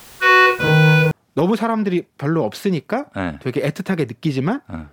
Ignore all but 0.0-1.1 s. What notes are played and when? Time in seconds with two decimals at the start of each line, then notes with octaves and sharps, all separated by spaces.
0.21 F#4 B4
0.59 D#3 B4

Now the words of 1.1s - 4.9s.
너무 사람들이 별로 없으니까 예. 되게 애틋하게 느끼지만